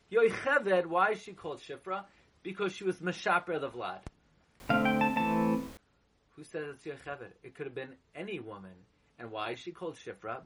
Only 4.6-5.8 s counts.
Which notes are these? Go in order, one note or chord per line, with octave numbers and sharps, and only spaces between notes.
D3 A3 C4 F5
G5
A5
E3 A3 C4 A5